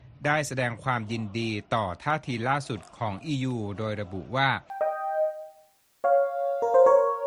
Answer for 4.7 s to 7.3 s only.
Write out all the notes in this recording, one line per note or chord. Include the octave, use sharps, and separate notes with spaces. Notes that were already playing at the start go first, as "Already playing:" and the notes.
Already playing: G5
D#5 G5
C#5 F5
A#4
C5
A#4 C#5